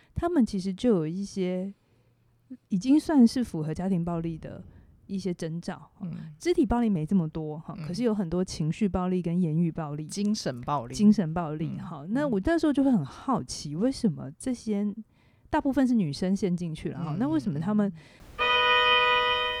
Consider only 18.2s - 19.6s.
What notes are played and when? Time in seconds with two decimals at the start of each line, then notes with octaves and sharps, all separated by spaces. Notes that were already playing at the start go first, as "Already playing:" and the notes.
18.39 B4 D#5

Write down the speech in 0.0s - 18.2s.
他们其实就有一些已经算是符合家庭暴力的一些征兆，嗯，肢体暴力没这么多哈，可是有很多情绪暴力跟言语暴力、精神暴力、精神暴力，哈，那我那时候就会很好奇，为什么这些大部分是女生陷进去了哈，那为什么他们？